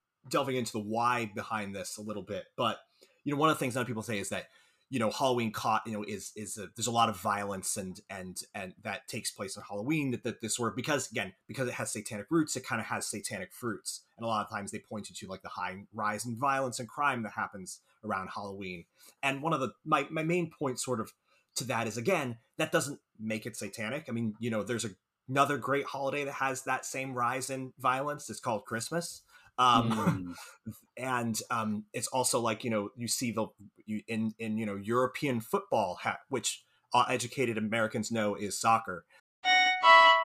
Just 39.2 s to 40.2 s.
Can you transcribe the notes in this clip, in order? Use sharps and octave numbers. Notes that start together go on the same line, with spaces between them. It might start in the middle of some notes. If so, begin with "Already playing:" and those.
F#5 A#6
E5 B5 C#6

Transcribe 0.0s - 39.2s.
delving into the why behind this a little bit. But, you know, one of the things that people say is that, you know, Halloween caught, you know, is is a, there's a lot of violence and and and that takes place on Halloween that, that this sort of because again because it has satanic roots it kind of has satanic fruits and a lot of times they point to like the high rise in violence and crime that happens around Halloween and one of the my my main point sort of to that is again that doesn't make it satanic. I mean, you know, there's a, another great holiday that has that same rise in violence. It's called Christmas. Um, Mm. and um, it's also like you know you see the you, in in you know European football, ha- which uh, educated Americans know is soccer,